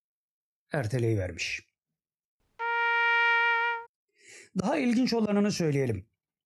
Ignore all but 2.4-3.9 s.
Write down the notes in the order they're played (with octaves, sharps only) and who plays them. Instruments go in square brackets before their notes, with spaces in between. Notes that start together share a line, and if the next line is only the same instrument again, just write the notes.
[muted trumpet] A#4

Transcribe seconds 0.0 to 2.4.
erteleyivermiş.